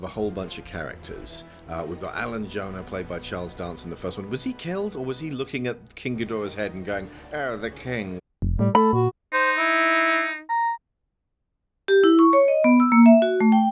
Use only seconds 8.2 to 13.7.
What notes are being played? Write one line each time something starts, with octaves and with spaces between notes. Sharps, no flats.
F1
A2 G3
A3 A4 B5
A#2 F#4
D#4 C5
E4
A#5
G4
E4
C#6
C#5
D#5
B3
E6
A#3
E5
F#4
A3
G5